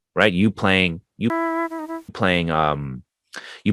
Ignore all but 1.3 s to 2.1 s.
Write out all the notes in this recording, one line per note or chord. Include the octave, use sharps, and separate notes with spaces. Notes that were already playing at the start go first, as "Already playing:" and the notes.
Already playing: E4
E4
D#4
E4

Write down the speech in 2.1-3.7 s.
playing, um, you